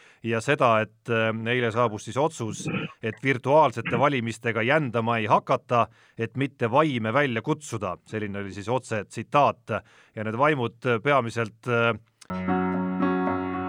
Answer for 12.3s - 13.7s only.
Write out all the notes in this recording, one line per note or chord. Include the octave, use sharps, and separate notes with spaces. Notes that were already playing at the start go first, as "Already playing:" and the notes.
Already playing: F#2
F#3 C#4 F#4
F#2
F#3 C#4 F#4
F#2
F#4